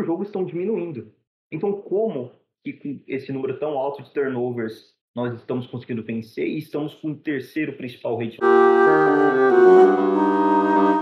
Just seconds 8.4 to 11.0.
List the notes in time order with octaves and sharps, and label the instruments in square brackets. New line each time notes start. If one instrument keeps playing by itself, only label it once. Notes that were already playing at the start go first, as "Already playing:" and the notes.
Already playing: [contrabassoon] A#2 [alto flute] G4
[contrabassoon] D#3
D3
C3
[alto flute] G4
[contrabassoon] A#2 [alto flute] F#4
[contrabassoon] F#2
A2
G2
G2
[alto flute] D#4
[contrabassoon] G2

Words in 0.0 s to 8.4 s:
jogo estão diminuindo. Então, como que com esse número tão alto de turnovers nós estamos conseguindo vencer e estamos com o terceiro principal rating